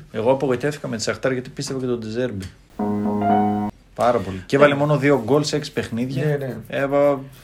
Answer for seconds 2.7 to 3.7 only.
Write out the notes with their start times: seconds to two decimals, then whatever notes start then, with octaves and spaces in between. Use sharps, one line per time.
2.79 G#2
3.05 G#2
3.21 F5
3.29 G#2 F#5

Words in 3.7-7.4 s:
Πάρα πολύ. Και έβαλε μόνο δύο γκολ σε έξι παιχνίδια. Ναι, ναι. Έβα...